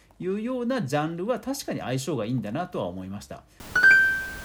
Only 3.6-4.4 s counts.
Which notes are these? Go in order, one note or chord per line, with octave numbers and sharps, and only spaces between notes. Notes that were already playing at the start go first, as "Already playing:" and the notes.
F#6
G6
D7